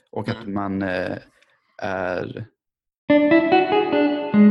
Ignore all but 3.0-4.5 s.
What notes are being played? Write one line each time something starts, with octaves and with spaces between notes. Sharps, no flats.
D4
E4
F#4
G#4
D4
G#3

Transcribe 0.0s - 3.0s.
Och att Mm. man eh, är,